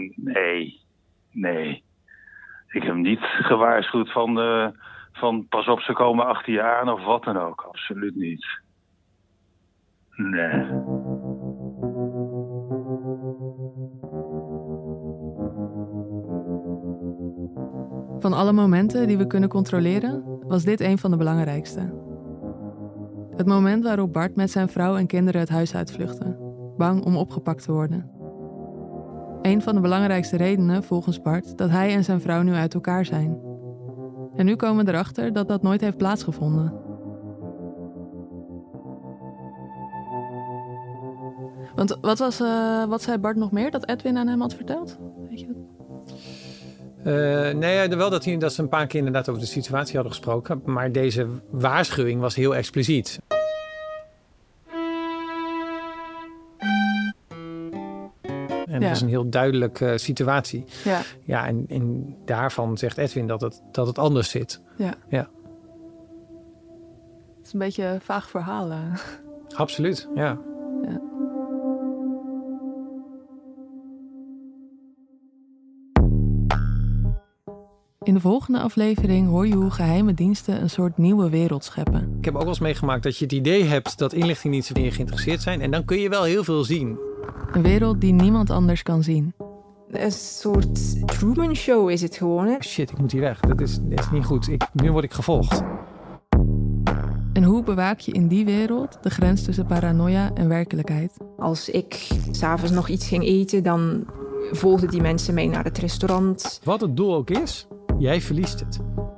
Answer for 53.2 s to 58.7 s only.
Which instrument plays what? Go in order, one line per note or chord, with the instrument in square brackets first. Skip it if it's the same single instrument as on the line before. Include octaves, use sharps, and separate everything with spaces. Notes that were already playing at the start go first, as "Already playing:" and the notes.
[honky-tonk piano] D#5
[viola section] E4
[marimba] G#3 [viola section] G5
[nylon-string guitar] E3
G3 D4
C#3 F#4
C#4 D#4 F4 A#4 D#5 F5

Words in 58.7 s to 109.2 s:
En het was een heel duidelijke uh, situatie. Ja, ja en, en daarvan zegt Edwin dat het, dat het anders zit. Ja. ja. Het is een beetje een vaag verhaal. Absoluut, ja. ja. In de volgende aflevering hoor je hoe geheime diensten een soort nieuwe wereld scheppen. Ik heb ook wel eens meegemaakt dat je het idee hebt dat inlichtingdiensten in je geïnteresseerd zijn. En dan kun je wel heel veel zien. Een wereld die niemand anders kan zien. Een soort Truman Show is het gewoon. Hè? Shit, ik moet hier weg. Dat is, dat is niet goed. Ik, nu word ik gevolgd. En hoe bewaak je in die wereld de grens tussen paranoia en werkelijkheid? Als ik s'avonds nog iets ging eten, dan volgden die mensen mee naar het restaurant. Wat het doel ook is, Jij verliest het.